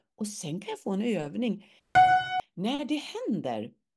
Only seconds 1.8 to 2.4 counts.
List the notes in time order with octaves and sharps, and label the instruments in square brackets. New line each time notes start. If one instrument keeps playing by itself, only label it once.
[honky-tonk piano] F#5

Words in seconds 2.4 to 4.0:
När det händer,